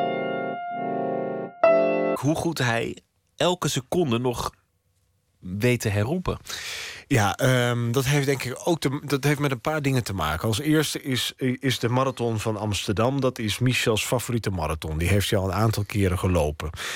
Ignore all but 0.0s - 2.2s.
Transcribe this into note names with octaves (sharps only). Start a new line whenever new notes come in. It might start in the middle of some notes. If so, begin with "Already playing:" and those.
Already playing: C3 D#3 F#3 A3 C4 F5
C3 D#3 F#3 A3 C4
F3 A3 D4 G4 E5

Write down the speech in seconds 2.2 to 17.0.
hoe goed hij elke seconde nog weet herroepen. Ja, um, dat heeft denk ik ook dat heeft met een paar dingen te maken. Als eerste is, is de marathon van Amsterdam. Dat is Michels favoriete marathon. Die heeft hij al een aantal keren gelopen.